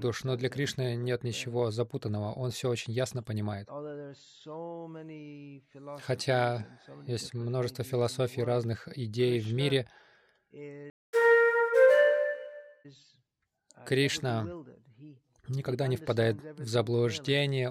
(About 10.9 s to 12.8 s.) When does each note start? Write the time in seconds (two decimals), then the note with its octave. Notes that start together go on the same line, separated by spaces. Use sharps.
11.14 A#4
11.74 C5
11.89 D5